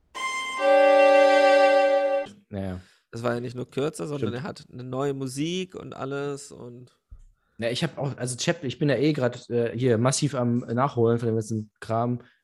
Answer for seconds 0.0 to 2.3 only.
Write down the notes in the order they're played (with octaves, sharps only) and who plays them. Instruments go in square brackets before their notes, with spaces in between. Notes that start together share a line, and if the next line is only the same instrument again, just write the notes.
[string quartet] C6
[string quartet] D4 G4 [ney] C#5